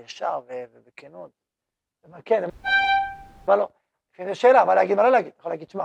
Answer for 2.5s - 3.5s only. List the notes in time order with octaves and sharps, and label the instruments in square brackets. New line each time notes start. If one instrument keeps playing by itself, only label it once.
[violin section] G5